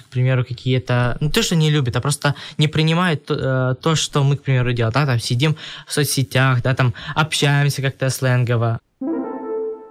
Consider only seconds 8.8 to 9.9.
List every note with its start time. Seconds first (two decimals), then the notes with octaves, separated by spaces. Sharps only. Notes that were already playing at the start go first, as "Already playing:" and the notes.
9.01 C4
9.07 E4
9.13 A#4
9.19 C4
9.24 A4